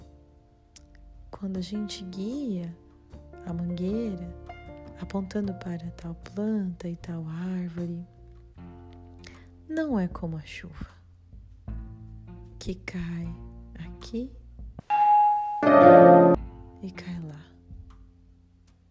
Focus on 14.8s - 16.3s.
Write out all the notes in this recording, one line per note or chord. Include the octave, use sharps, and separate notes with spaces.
G#5
C#3 A3 D4 D#5
F3 F4 C5 F5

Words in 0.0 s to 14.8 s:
Quando a gente guia a mangueira apontando para tal planta e tal árvore, não é como a chuva que cai aqui